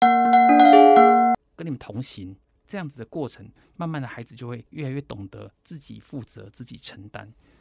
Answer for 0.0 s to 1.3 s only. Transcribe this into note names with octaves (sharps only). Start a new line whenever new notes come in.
A#3 F#5
A#3
F#5
D4
F#5
F5
G#4
A#3 F#5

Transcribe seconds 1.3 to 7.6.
跟你们同行，这样子的过程，慢慢的孩子就会越来越懂得自己负责、自己承担。